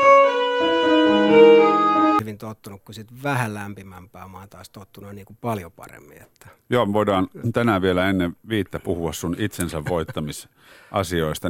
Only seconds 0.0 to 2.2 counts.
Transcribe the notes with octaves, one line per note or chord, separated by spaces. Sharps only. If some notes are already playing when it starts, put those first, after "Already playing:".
Already playing: C#4 C#5
B4
E4
D#4
G#3
E3 A#4
G#4
D#4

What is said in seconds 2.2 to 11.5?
hyvin tottunut, kun sitten vähän lämpimämpää mä oon taas tottunut niin kuin paljon paremmin. Että. Joo, voidaan tänään vielä ennen viittä puhua sun itsensä voittamisasioista,